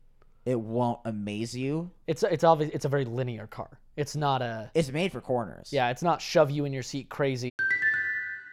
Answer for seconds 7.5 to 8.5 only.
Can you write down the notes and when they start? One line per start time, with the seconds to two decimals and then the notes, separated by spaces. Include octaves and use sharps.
7.59 G6
7.71 B6
7.82 A6
7.94 F#6